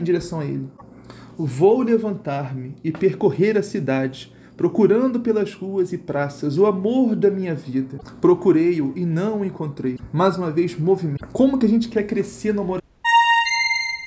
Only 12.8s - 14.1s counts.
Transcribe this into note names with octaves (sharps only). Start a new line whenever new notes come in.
A#5
C7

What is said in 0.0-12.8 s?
em direção a Ele. Vou levantar-me e percorrer a cidade procurando pelas ruas e praças o amor da minha vida. Procurei-o e não o encontrei. Mais uma vez, movimento. Como que a gente quer crescer no amor